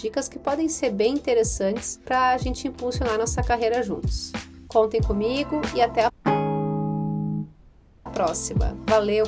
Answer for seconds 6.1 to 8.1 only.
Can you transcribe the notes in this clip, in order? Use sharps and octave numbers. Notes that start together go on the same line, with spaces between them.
G#2 D#3 C#4 G#4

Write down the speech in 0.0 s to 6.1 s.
dicas que podem ser bem interessantes para a gente impulsionar nossa carreira juntos. Contem comigo e até a